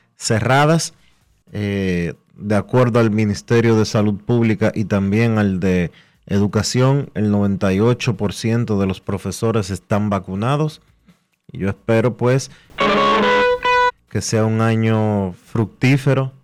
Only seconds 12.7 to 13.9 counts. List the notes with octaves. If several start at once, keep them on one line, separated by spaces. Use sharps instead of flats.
D3 G#3 C#5
D5
C#5
A4
B4
B4